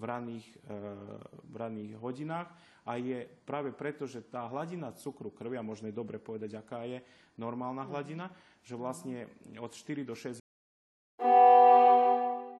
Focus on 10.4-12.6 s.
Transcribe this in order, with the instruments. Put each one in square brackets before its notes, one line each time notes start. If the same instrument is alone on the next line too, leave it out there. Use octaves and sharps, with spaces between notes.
[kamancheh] B3 G4